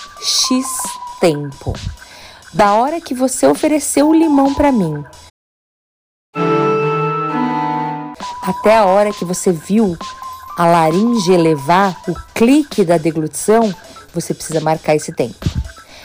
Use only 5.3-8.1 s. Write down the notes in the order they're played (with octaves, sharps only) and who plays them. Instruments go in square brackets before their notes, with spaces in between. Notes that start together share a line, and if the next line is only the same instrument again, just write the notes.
[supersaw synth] D3 E3 G3 [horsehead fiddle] A4 [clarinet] E6
[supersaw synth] D#3
[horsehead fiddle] B3 [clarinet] D4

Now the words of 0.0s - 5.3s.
X tempo. Da hora que você ofereceu o limão para mim